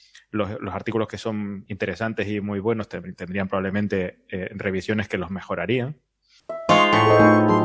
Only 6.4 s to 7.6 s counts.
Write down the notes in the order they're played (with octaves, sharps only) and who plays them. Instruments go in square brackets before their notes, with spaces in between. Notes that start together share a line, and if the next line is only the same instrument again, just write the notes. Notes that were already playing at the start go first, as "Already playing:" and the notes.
[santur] E5
[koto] G#3 F4 [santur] D#4 [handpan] C5 [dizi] C#6
[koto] A2 [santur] G#4 [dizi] C#6
[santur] D#4 G#4 [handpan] A4 C5
[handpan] A3 D#4 A#4 [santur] F4 B4 G#5
[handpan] F#3 G#4 [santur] A5 [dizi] C6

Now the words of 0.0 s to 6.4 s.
los, artículos que son interesantes y muy buenos tendrían probablemente eh, revisiones que los mejorarían.